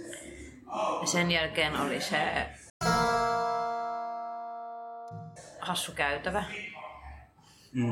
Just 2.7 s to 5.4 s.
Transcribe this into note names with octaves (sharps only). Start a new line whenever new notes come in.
A#3 E4